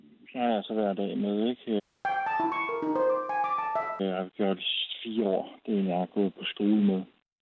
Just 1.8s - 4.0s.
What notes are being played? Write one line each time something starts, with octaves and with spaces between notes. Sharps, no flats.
G5
A5
E4
C#6
A#4
D#4
C5
D6
G#5
D6
A5
E5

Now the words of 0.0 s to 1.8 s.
snakker jeg så hver dag med, ikke?